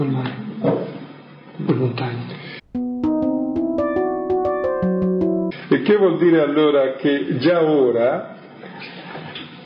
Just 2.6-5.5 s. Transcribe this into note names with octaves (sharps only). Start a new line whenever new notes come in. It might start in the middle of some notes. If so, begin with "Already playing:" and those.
B3
D#4
C4
E4
D5
F#4
F#4
D5
C5
F#3
F#3
E4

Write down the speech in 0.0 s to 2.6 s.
quel mare, quelle montagne.